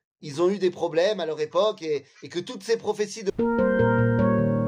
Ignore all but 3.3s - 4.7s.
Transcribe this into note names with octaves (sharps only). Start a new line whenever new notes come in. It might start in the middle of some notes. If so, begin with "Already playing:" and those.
A#3 A#4
G3 C5
A#2 A#4
A#2
G3 C#5
D#3